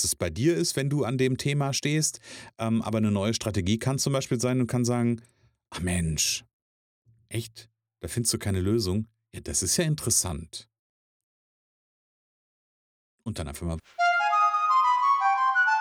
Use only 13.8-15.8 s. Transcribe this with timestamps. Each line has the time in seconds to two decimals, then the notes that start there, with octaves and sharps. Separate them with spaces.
13.99 F5
14.19 G#5
14.31 D#6
14.52 D#6
14.69 C6
14.83 B5
15.02 C#6
15.20 G5
15.37 C6
15.55 F#6
15.67 A5